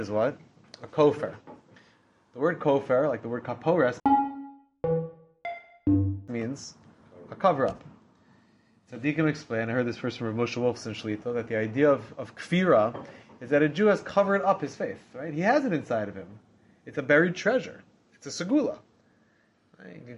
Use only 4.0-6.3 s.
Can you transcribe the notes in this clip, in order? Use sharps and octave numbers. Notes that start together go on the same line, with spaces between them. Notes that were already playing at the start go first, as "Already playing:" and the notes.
C#4
E3
F5
G2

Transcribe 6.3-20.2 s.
means a cover up. So Tzaddikim explain, I heard this first from Moshe Wolfson Shlita, that the idea of, of kfira is that a Jew has covered up his faith, right? He has it inside of him. It's a buried treasure. It's a segula. You can